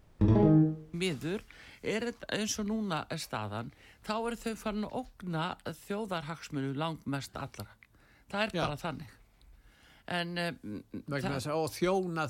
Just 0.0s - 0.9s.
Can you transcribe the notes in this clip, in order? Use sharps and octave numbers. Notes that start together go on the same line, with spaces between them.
G#2
A2
G#3
D#3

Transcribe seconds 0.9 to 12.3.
miður er eins og núna er staðan þá eru þau farin að ógna þjóðarhagsmunu langt mest allara það er Já. bara þannig en uh, og þjóna